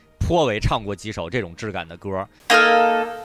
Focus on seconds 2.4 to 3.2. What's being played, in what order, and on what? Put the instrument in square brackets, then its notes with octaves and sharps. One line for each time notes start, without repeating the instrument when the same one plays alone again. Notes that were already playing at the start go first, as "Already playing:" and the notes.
[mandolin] A#3 D#4 A4 F6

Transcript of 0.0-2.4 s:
颇为唱过几首这种质感的歌，